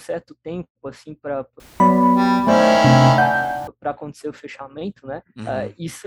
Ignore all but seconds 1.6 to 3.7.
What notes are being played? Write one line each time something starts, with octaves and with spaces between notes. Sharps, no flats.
F#3 B3 D5 B5
G3
D#3 A3 C#4 E4 C5 D5
C3 A3 C4 D4
D5 F#5 G#5 A5 G6